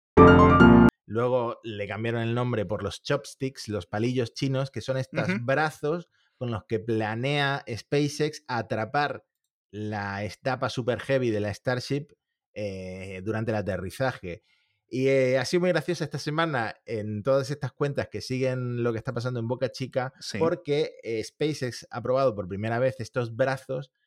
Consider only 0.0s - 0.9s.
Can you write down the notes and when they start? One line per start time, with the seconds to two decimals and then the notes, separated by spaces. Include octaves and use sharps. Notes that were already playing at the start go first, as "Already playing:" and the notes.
0.17 F1 F2 D3 F3 D6
0.27 F6
0.39 C6
0.50 D6
0.60 C2 A#2 F3 F6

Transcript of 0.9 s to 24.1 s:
luego le cambiaron el nombre por los chopsticks, los palillos chinos, que son estos brazos con los que planea SpaceX atrapar la etapa super heavy de la Starship eh, durante el aterrizaje. Y eh, ha sido muy graciosa esta semana en todas estas cuentas que siguen lo que está pasando en Boca Chica, porque eh, SpaceX ha probado por primera vez estos brazos